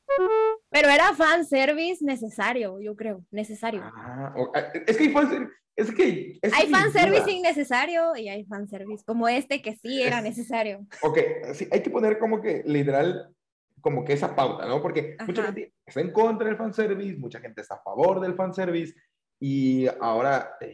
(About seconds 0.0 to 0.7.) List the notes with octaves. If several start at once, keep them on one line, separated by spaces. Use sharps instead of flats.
C#5
F#4
A4